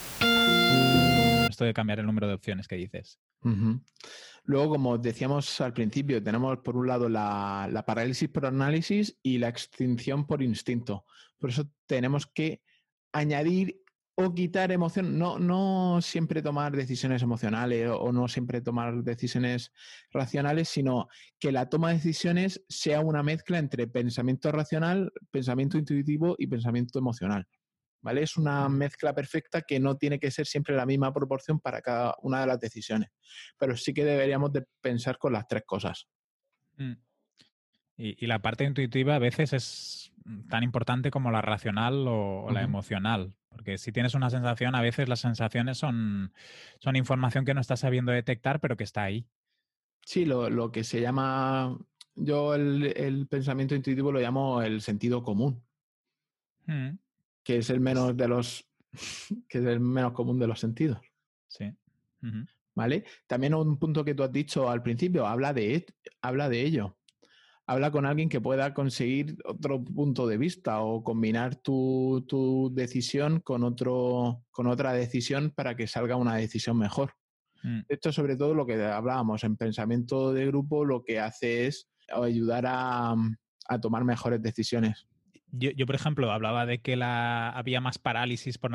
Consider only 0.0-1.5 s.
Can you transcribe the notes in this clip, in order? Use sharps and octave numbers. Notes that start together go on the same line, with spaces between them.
A#3 F5
F3
C3
E2
A#3